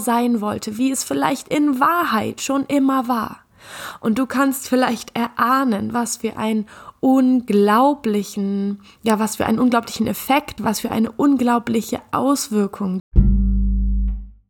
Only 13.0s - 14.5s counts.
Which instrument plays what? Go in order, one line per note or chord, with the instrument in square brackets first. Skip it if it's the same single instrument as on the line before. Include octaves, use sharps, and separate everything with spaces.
[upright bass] G#1 G3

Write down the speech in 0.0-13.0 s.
sein wollte, wie es vielleicht in Wahrheit schon immer war. Und du kannst vielleicht erahnen, was für einen unglaublichen, ja, was für einen unglaublichen Effekt, was für eine unglaubliche Auswirkung